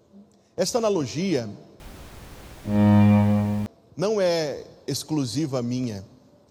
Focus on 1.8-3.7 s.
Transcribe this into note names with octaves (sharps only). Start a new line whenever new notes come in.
G#2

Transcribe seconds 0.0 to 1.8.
Esta analogia